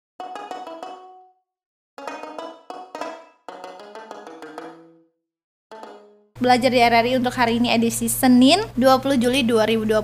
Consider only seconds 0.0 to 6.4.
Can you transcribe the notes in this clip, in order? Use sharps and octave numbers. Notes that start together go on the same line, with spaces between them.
F#4
G#4
F#4
E4
F#4
C#4
D#4
D#4
E4
F#4
D#4
E4
F#3
F#3
G#3
A3
G#3
E3
D#3
E3
A3
G#3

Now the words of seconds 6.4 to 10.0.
belajar di RRI untuk hari ini edisi Senin 20 Juli 2020.